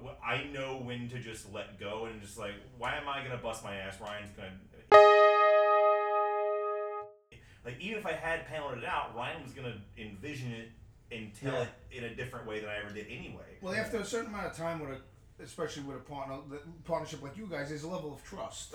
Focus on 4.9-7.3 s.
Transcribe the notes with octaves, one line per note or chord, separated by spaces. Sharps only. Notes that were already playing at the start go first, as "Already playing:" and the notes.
G#4 D#5